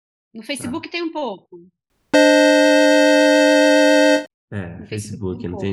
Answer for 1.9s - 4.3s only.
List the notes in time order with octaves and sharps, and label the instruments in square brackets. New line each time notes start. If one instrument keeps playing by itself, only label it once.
[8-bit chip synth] D4 C5 D#5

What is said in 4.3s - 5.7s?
É, no Facebook, tem um não pouco.